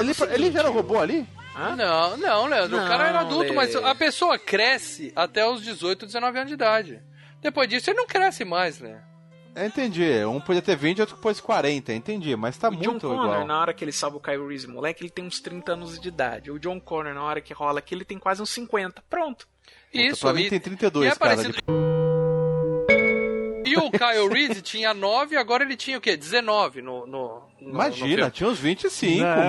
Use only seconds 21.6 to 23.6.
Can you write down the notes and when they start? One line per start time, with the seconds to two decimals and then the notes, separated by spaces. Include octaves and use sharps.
21.68 D#3 B4
22.89 A3 C#5 C#7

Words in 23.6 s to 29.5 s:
E o Kyle Reese tinha 9, agora ele tinha o quê? 19 no, no, no- no Imagina, filme. tinha uns 25, Não, mano.